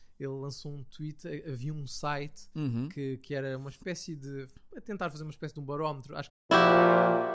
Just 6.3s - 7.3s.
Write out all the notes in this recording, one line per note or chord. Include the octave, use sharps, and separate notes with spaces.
A#2 F3 E4 F#4 G4